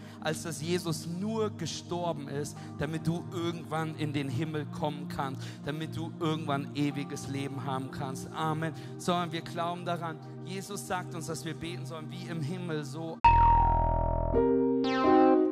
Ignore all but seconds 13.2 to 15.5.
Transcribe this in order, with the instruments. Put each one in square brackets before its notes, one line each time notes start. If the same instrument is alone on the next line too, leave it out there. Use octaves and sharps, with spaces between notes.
[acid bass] E1 [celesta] A#5
[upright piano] C3 A#4
[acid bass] C4
[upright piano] D#4 F#4